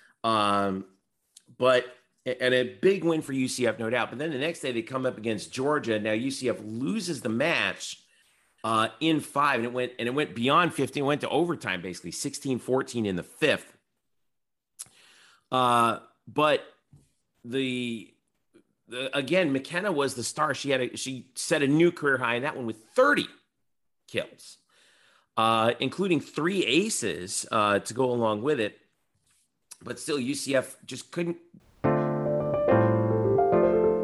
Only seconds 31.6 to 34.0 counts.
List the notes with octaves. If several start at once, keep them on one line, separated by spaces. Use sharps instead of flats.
D3 A3 C4 F4
D5
D5
D5
A2 G3 C4 F4 C5
A4
G4
F5
F3 A3 F4 D5
C5
A4
A4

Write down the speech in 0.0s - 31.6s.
Um, but and a big win for UCF, no doubt. But then the next day they come up against Georgia. Now UCF loses the match uh, in five, and it went and it went beyond 15, it went to overtime, basically 16-14 in the fifth. Uh, but the, the again, McKenna was the star. She had a, she set a new career high in that one with 30 kills, uh, including three aces uh, to go along with it. But still, UCF just couldn't